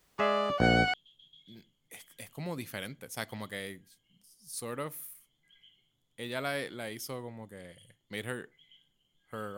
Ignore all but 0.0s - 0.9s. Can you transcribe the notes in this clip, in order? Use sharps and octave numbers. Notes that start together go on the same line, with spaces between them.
G#3 G#4 D5 E5
A#1 F#5